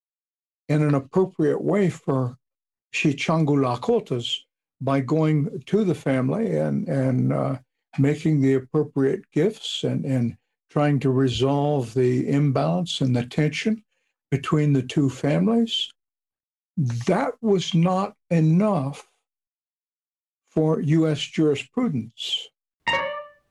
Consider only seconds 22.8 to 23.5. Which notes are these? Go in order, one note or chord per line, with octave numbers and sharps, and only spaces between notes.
A#5
C#5
D5